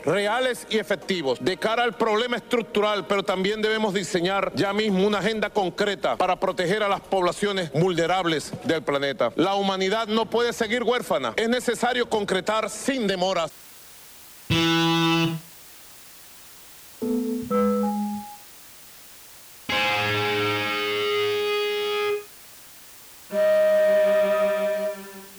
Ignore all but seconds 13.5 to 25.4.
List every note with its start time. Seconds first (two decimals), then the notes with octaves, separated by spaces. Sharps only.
14.51 E3
17.02 A3 B3 A4
17.51 G#3 B4 E6
17.83 G#5
19.70 G#4 C5
23.32 G3 D#5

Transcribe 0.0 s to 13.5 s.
reales y efectivos de cara al problema estructural, pero también debemos diseñar ya mismo una agenda concreta para proteger a las poblaciones vulnerables del planeta. La humanidad no puede seguir huérfana. Es necesario concretar sin demoras,